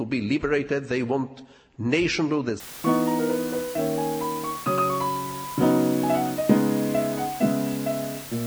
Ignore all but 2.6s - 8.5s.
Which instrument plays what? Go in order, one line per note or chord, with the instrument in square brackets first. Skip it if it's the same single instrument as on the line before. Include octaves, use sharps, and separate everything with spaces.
[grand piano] E3 B3 D#4 C#6
A#5
A#4
B4
B4
D#3 A#3 C#4 E5
G#5
B5
C#6
C#3 F#3 C#4 D#6
D#6
C#6
B5
C#3 F#3 B3 D#4
G#5
E5
F#5
D#5
C#3 G#3 B3 D#4 D#5
E5
F#5
C#3 G#3 B3 E5
E5
A#2